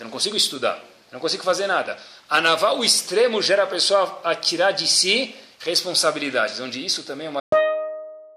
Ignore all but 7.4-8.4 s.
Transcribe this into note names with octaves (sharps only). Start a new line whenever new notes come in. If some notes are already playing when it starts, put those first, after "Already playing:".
D#5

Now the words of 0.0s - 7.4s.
não consigo estudar, eu não consigo fazer nada. Anaval extremo gera a pessoa a tirar de si responsabilidades, onde isso também é uma